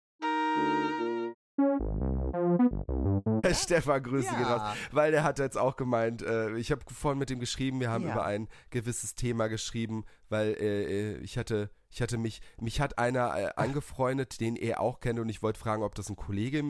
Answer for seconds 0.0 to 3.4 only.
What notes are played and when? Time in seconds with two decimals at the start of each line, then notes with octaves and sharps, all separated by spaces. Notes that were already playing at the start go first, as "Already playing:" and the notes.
0.22 D#4 A#4
0.56 D2
0.98 A#2
1.58 C#4
1.79 G#1
2.00 C2
2.33 F3
2.59 B3
2.71 G1
2.88 C2
3.05 G2
3.26 A2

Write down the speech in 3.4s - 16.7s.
der Stefan Grüße Ja. gehen raus. Weil der hat jetzt auch gemeint, äh, ich habe vorhin mit ihm geschrieben, wir haben Ja. über ein gewisses Thema geschrieben, weil äh, äh, ich hatte, ich hatte mich, mich hat einer äh, angefreundet, den er auch kennt und ich wollte fragen, ob das ein Kollege